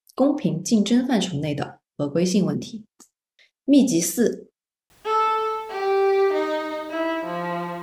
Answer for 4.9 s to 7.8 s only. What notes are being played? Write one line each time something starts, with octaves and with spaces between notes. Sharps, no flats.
A4
G4
D#4
E4
F3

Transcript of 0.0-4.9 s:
公平竞争范畴内的合规性问题。秘籍四：